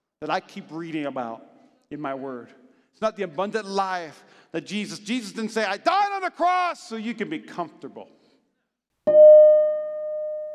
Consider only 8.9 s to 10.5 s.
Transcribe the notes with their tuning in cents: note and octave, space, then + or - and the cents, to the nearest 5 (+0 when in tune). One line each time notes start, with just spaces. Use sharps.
D#5 -35